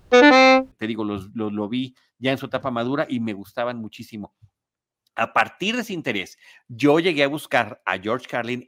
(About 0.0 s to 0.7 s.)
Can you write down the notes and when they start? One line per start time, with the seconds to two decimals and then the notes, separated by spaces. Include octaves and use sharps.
0.13 B3
0.22 D4
0.31 C4